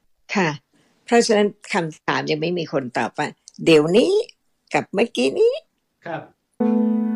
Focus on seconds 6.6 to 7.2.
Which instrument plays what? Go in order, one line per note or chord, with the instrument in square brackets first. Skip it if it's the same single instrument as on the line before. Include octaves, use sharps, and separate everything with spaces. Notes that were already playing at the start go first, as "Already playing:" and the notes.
Already playing: [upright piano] A3 B3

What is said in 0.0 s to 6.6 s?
ค่ะเพราะฉะนั้นคำถามยังไม่มีคนตอบว่าเดี๋ยวนี้กับเมื่อกี้นี้ครับ